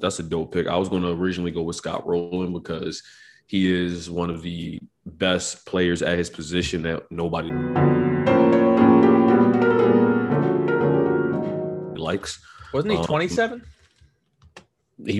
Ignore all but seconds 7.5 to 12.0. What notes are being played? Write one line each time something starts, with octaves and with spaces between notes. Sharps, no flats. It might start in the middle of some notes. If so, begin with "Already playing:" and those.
Already playing: F2 D3 F#3 B3 B4
F2 D3 F#3 B3
A2 F3 A#3 C#4 C5
C#5
A2 F3 A#3 C#4 G#4
G4
A#2 G3 B3 F#4
F#4
A#4
A4
A#2 G3 B3 G#4
D3 F3 A3 C#4
F#4
G#4
A#4
D3 F3 A3 C#4 G#4
G4
F#4
G#2 D#3 F#3